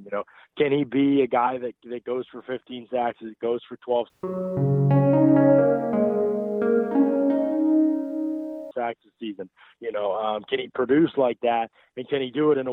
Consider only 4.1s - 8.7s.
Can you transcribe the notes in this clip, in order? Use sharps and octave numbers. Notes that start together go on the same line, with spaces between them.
F#3
C#3
C#4
D#4
C#4
A#3
G#3
A#3
D#4
C#4
D#4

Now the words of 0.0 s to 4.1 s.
You know, can he be a guy that that goes for 15 sacks, that goes for 12